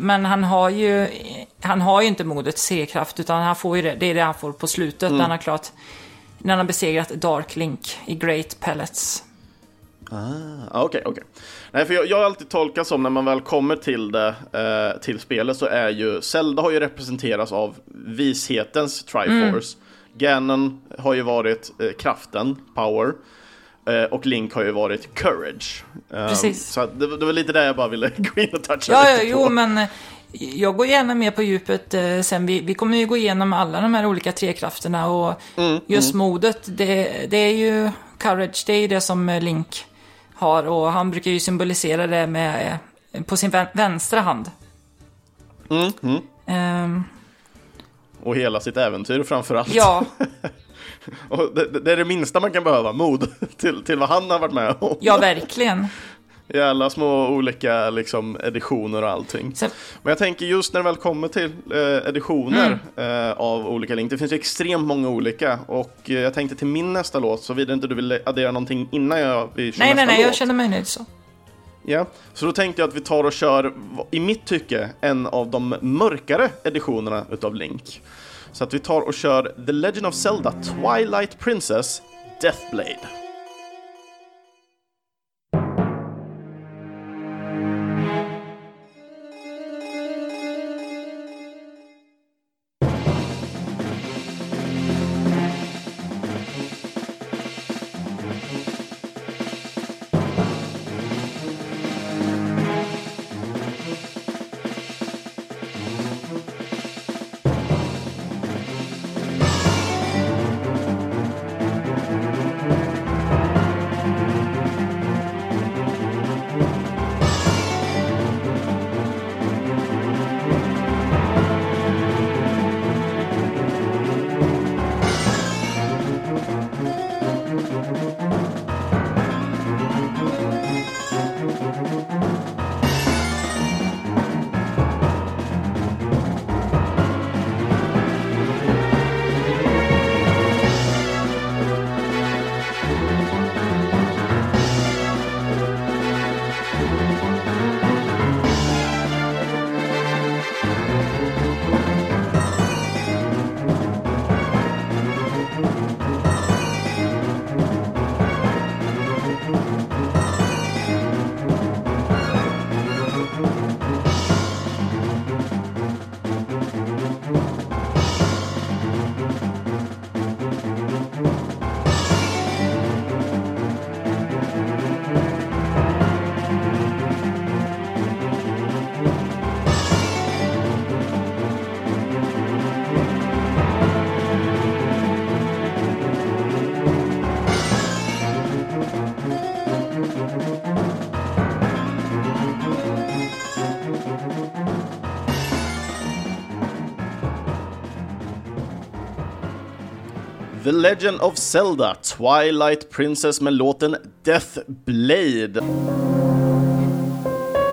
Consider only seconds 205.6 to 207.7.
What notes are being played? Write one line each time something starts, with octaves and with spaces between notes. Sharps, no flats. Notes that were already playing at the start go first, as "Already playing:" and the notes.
Already playing: C#3 F3 C4 D#4
C5
C#5
C5
C5
C#5